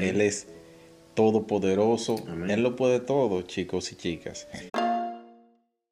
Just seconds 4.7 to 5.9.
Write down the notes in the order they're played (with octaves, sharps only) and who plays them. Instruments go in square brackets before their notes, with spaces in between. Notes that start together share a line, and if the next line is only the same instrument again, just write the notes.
[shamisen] A#3 F4 F5